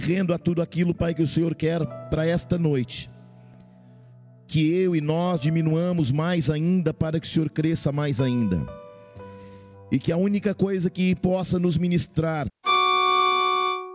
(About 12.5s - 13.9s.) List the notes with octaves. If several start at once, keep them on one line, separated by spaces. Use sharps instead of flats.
F#4 D6